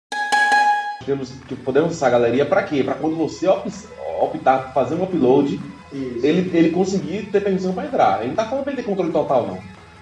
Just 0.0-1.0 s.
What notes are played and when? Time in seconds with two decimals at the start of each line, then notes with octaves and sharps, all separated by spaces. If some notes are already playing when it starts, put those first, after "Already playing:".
0.12 G#5
0.32 G#5
0.52 G#5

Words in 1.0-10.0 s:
temos, que podemos acessar a galeria para quê? Para quando você op- optar por fazer um upload, ele, ele conseguir ter permissão para entrar. Ele não tá falando para ele ter controle total, não.